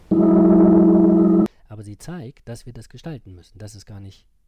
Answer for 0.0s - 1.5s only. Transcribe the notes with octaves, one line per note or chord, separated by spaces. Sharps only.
F#3 G#3 D#4 E4